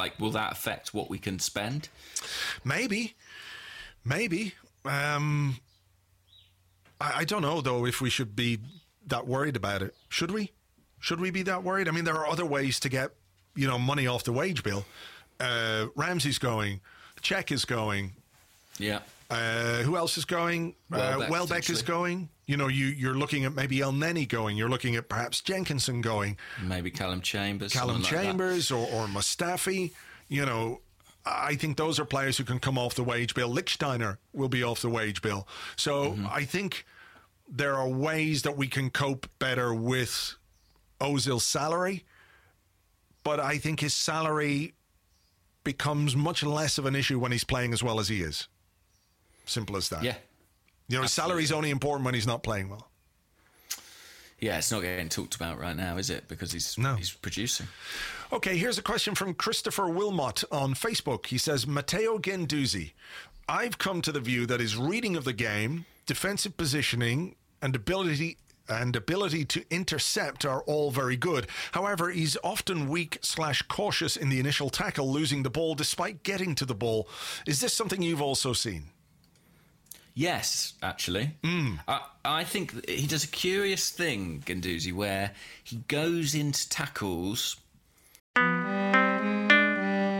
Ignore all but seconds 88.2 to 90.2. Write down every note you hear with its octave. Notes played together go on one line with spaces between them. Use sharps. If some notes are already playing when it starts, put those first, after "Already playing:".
F3 B3
G3
C4
G#3
D4
G3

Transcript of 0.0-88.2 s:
Like, will that affect what we can spend? Maybe, maybe. Um, I, I don't know though if we should be that worried about it. Should we? Should we be that worried? I mean, there are other ways to get you know money off the wage bill. Uh, Ramsey's going. Cech is going. Yeah. Uh, who else is going? Welbeck, uh, Welbeck is going. You know, you you're looking at maybe Elneny going. You're looking at perhaps Jenkinson going. Maybe Callum Chambers. Callum someone like. Chambers or, or Mustafi. You know, I think those are players who can come off the wage bill. Lichtsteiner will be off the wage bill. So Mm-hmm. I think there are ways that we can cope better with Ozil's salary. But I think his salary becomes much less of an issue when he's playing as well as he is. Simple as that. Yeah. You know, his salary is only important when he's not playing well. Yeah, it's not getting talked about right now, is it? Because he's No. he's producing. Okay, here's a question from Christopher Wilmot on Facebook. He says, Matteo Guendouzi, I've come to the view that his reading of the game, defensive positioning, and ability and ability to intercept are all very good. However, he's often weak slash cautious in the initial tackle, losing the ball despite getting to the ball. Is this something you've also seen? Yes, actually. Hmm. I, I think he does a curious thing, Guendouzi, where he goes into tackles